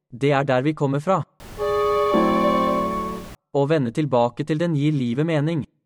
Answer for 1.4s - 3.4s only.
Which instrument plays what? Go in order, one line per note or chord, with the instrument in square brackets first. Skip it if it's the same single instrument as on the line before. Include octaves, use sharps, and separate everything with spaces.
[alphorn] G#4 [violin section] D5 [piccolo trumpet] C#6
[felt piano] F#3 A3 E4 [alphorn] C4